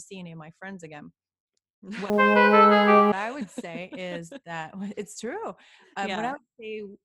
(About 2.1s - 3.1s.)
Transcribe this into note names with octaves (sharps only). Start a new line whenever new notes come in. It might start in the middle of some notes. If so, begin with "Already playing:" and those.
Already playing: G#3
C5
B4
A4
G#4
G4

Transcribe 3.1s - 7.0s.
I would say is that it's true. Um, yeah. What I would say